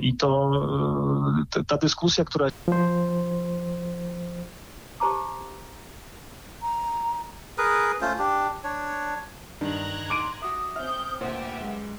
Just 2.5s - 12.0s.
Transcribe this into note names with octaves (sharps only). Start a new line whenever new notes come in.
F3 C5
G4 C5 A5 A#5 D6
A#5
G#4 A#4 B4
A3 C#4 F4 C5
D4 G4
D4 C#5
G2 D#3 A#5 F#6 G#6
C6 D6 D7 D#7
F#4 E5 D#6
C4 C#4 E5 F6 G6
D2 A#2 G4 B4 C5 E5 F#5
F#2 G#3